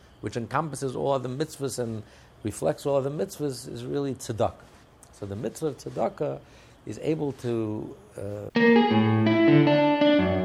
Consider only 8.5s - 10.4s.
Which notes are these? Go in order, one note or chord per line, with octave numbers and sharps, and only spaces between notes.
A#3
G#4
A2
E4
D3
D4
D4
F#2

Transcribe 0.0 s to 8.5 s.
which encompasses all other mitzvahs and reflects all other mitzvahs, is really tzedakah. So the mitzvah of tzedakah is able to uh,